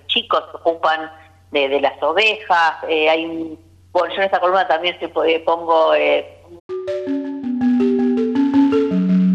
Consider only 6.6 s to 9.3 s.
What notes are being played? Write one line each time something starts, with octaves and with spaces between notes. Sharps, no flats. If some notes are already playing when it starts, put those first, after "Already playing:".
F#4
D5
C#4
C#4
B3
B3
G4
B3
A4
C#4
C#4
A4
F#3
F#3